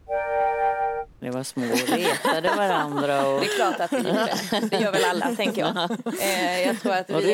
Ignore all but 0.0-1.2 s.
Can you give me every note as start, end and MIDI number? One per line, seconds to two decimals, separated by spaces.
0.08 0.99 70
0.08 0.99 74
0.08 0.99 79